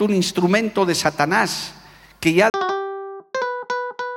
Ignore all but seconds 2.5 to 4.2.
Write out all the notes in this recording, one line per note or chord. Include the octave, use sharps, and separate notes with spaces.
G4
F#4
G4
C5
B4
B4
B4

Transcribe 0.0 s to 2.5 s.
un instrumento de Satanás, que ya